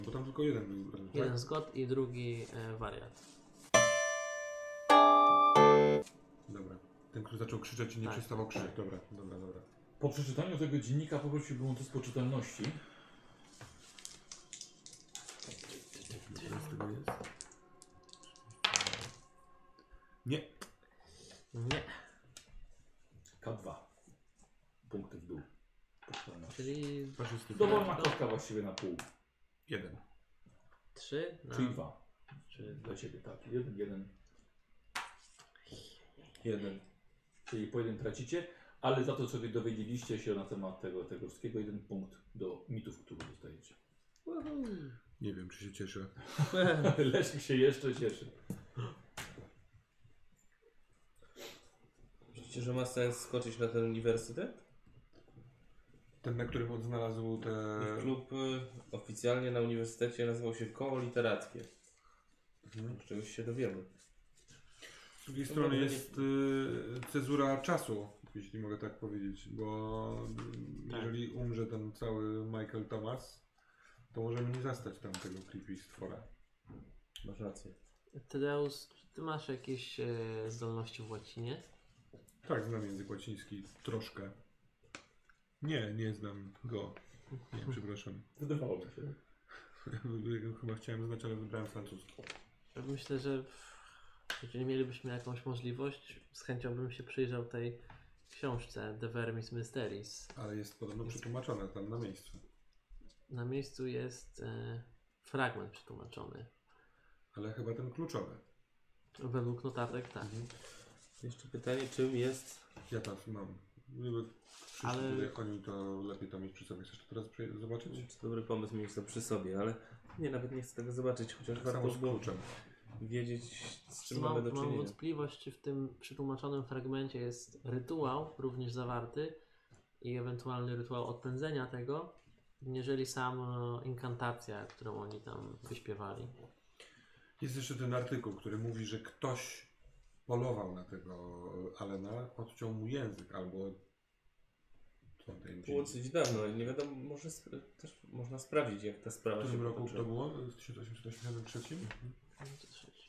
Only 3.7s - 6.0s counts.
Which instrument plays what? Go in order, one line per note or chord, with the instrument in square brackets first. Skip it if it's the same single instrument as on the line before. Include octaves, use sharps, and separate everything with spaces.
[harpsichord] D5 C6 [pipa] E5
[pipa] C3 D4 G#4 [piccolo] D6
[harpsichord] D2 [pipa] A4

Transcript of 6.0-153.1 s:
Dobra. Ten, który zaczął krzyczeć i nie Tak. przestawał krzyczeć. Dobra, dobra, dobra. Po przeczytaniu tego dziennika poprosiłbym o test poczytalności. Ile z tego jest? Nie. Nie, K2. Punkty w dół. Poczytalności. czyli. Dowolna kostka właściwie na pół. Jeden. trzy na... Czyli dwa. Czy Dla ciebie tak. Jeden, jeden. Jeden. Czyli po jeden tracicie, ale za to, co wy dowiedzieliście się na temat tego, tego wszystkiego, jeden punkt do mitów, które dostajecie. Nie wiem, czy się cieszę. Leszek się jeszcze cieszy. Myślicie, że ma sens skoczyć na ten uniwersytet? Ten, na którym on znalazł te... Klub y, oficjalnie na uniwersytecie nazywał się Koło Literackie. Mhm. Czegoś się dowiemy. Z drugiej To strony jest y, cezura czasu, jeśli mogę tak powiedzieć, bo Tak. jeżeli umrze ten cały Michael Thomas, to możemy nie zastać tam tego creepy stwora. Masz rację. Tydeus, czy ty masz jakieś e, zdolności w łacinie? Tak, znam język łaciński troszkę. Nie, nie znam go. Nie, przepraszam. Wydawało mi się. Chyba chciałem znać, ale wybrałem francuski. Myślę, że jeżeli mielibyśmy jakąś możliwość, z chęcią bym się przyjrzał tej książce The Vermis Mysteries. Ale jest podobno przetłumaczone tam na miejscu. Na miejscu jest e, fragment przetłumaczony. Ale chyba ten kluczowy. Według notatek, tak. Jeszcze pytanie, czym jest... Ja tam mam. Gdyby Ale- oni, to lepiej to mieć przy sobie. Chcesz to teraz zobaczyć? Czy dobry pomysł mieć to przy sobie, ale nie, nawet nie chcę tego zobaczyć, chociaż Tak warto samo z było kluczem. Wiedzieć, z czym mam, mamy do mam czynienia. wątpliwość, czy w tym przetłumaczonym fragmencie jest rytuał również zawarty i ewentualny rytuał odpędzenia tego, jeżeli sam e, inkantacja, którą oni tam wyśpiewali. Jest jeszcze ten artykuł, który mówi, że ktoś polował na tego Alena, odciął mu język albo. Było dosyć dawno nie wiadomo, może sp- też można sprawdzić, jak ta W sprawa się którym roku to było? W 1883?